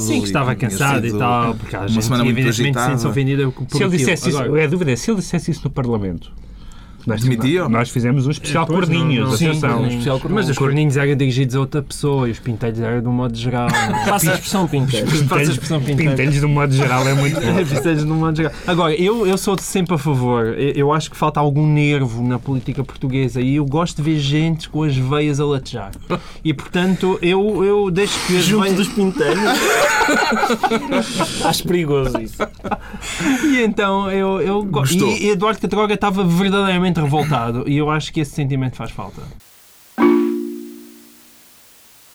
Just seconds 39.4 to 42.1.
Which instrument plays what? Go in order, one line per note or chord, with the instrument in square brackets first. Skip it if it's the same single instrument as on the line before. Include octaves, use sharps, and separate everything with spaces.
[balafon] A#3 D4 F4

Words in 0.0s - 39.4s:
Sim, que estava cansado e tal, porque a Uma gente semana muito evidentemente agitada. sente-se ofendida por Se ele dissesse isso, Agora, a dúvida é se ele dissesse isso no Parlamento. Nós, Demitia? nós fizemos um especial Pois, corninhos, não, não. Sim, atenção. corninhos. especial corninho. Mas os corninhos eram dirigidos a outra pessoa e os pinteiros eram de um modo geral. Passa a expressão, Pinteiro. Faz a expressão. Pintelhos, de um modo geral, é muito bom. Pinteiros de um modo geral. Agora, eu, eu sou sempre a favor. Eu, eu acho que falta algum nervo na política portuguesa e eu gosto de ver gente com as veias a latejar. E portanto, eu, eu deixo que as Junto veias. dos pinteiros. Acho perigoso isso. E então eu, eu go- Gostou. E Eduardo Catroga estava verdadeiramente revoltado e eu acho que esse sentimento faz falta.